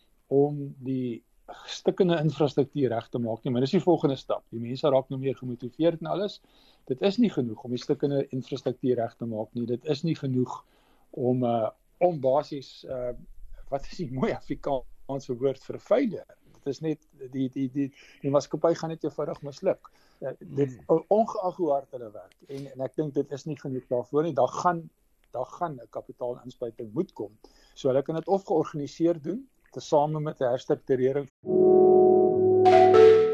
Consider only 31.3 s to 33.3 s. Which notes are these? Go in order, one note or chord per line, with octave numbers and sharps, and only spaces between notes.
A2 E3 G#3 D#4 F#4
G#2 E3 B3 F#4
F#5
E5
A4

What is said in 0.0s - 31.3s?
om die stukkende infrastruktuur reg te maak nie, maar dis die volgende stap. Die mense raak nou meer gemotiveerd en alles. Dit is nie genoeg om die stukkende infrastruktuur reg te maak nie. Dit is nie genoeg om uh om basies uh wat is die mooi Afrikaanse woord vir failure dit is net die die die die maatskappy gaan net eenvoudig misluk. Uh, dit hmm. ongeag hoe hard hulle werk en en ek dink dit is nie genoeg daarvoor nie. Daar gaan daar gaan 'n kapitaalinspuiting moet kom. So hulle kan dit of georganiseer doen tesame met 'n herstrukturering